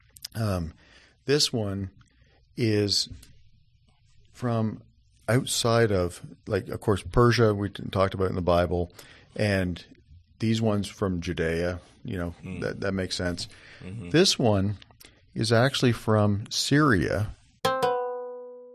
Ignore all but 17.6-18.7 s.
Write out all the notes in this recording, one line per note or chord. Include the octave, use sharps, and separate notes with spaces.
C4
B3